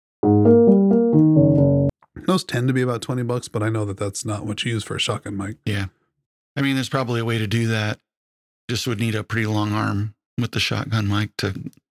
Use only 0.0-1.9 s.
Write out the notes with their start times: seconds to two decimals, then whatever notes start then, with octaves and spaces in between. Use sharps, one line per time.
0.23 G#2
0.45 A#3
0.67 G3
0.91 A#3
1.13 D#3
1.36 F#1
1.57 F#1